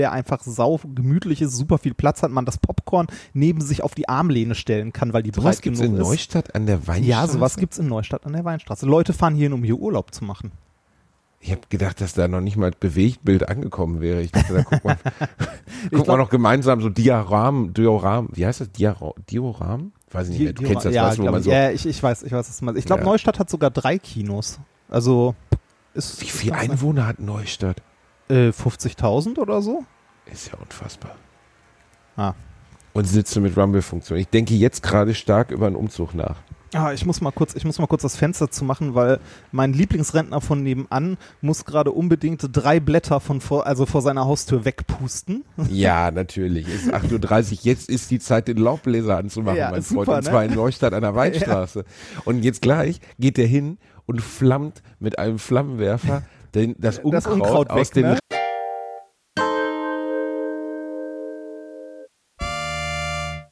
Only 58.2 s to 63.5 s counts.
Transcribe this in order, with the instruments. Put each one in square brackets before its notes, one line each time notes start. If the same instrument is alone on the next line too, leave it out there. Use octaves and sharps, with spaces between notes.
[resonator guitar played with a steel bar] G4 A#4 D5 F5 G5
[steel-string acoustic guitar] D#4 [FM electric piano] A4 C5 G6
[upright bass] D#2 [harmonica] D5 F5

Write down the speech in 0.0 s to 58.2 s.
der einfach sau gemütlich ist, super viel Platz hat, man das Popcorn neben sich auf die Armlehne stellen kann, weil die ich. Sowas breit gibt's genug in ist. Neustadt an der Weinstraße? Ja, sowas gibt's in Neustadt an der Weinstraße. Leute fahren hierhin, um hier Urlaub zu machen. Ich habe gedacht, dass da noch nicht mal Bewegtbild angekommen wäre. Ich dachte, da guckt man, guckt man glaub- noch gemeinsam so Dioram, Dioram, wie heißt das? Diora, Dioram? Weiß ich nicht mehr. Du kennst das, ja, weißt du, wo man ich, so, ja, ich, ich weiß, ich weiß, was meinst. Ich glaube, Ja. Neustadt hat sogar drei Kinos. Also ist wie viel ist- Einwohner hat Neustadt? Äh, 50.000 oder so? Ist ja unfassbar. Ah. Und sitze mit Rumble-Funktion. Ich denke jetzt gerade stark über einen Umzug nach. Ah, ich muss mal kurz, ich muss mal kurz das Fenster zu machen, weil mein Lieblingsrentner von nebenan muss gerade unbedingt drei Blätter von vor, also vor seiner Haustür wegpusten. Ja, natürlich. Es ist 8.30 Uhr. Jetzt ist die Zeit, den Laubbläser anzumachen, Ja, mein super, Freund. Und ne? zwar in Neustadt an der Weinstraße. Und jetzt gleich geht der hin und flammt mit einem Flammenwerfer den, das Unkraut, Das Unkraut aus weg, den ne?